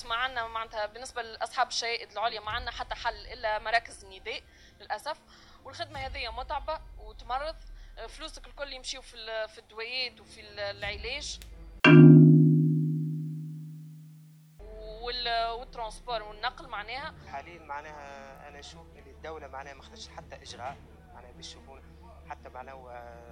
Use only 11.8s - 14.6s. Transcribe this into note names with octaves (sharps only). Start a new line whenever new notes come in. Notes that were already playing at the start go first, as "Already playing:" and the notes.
D#3 B3 C#4 D4 F4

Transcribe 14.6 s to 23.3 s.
وال transport والنقل معناها. حاليا معناها أنا أشوف ان الدولة معناها ما خدتش حتى إجراء معناها باش يشوفون. حتى معناها